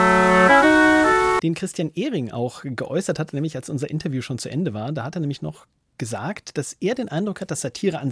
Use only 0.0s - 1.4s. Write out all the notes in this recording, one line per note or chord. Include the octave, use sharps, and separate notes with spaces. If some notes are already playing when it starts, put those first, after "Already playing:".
Already playing: F#3 A3
C#4 E4
D#4 F#4
F#4 A4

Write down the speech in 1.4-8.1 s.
den Christian Ehring auch geäußert hat, nämlich als unser Interview schon zu Ende war. Da hat er nämlich noch gesagt, dass er den Eindruck hat, dass Satire an